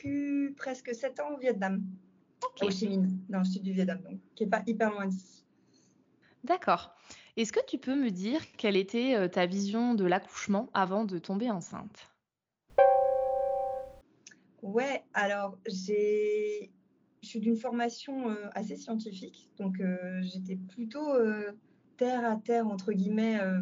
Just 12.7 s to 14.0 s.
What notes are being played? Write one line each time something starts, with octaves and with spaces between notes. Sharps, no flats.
C5 C#5 G5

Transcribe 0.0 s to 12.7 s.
presque 7 ans au Vietnam, au Chi Minh, dans le sud du Vietnam, donc qui n'est pas hyper loin d'ici. D'accord. Est-ce que tu peux me dire quelle était euh, ta vision de l'accouchement avant de tomber enceinte?